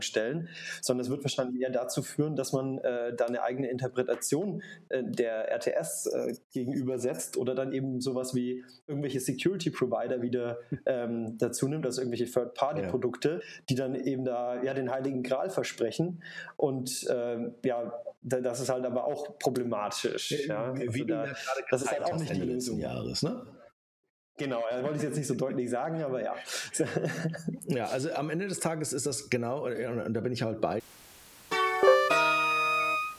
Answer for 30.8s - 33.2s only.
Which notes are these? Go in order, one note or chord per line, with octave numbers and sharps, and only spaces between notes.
F#4 A4
G4 C5 D5
D#3 A#4 E5 D#6
C#7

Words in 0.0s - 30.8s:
stellen. Sondern es wird wahrscheinlich eher dazu führen, dass man äh, da eine eigene Interpretation der RTS gegenüber übersetzt oder dann eben sowas wie irgendwelche Security Provider wieder ähm, dazu nimmt, also irgendwelche Third-Party-Produkte, ja. die dann eben da ja den heiligen Gral versprechen. Und ähm, ja, das ist halt aber auch problematisch. Ja. Also wie da, das ist halt auch nicht die Lösung. Jahres, ne? Genau, er wollte ich jetzt nicht so deutlich sagen, aber ja. ja, also am Ende des Tages ist das genau, und da bin ich halt bei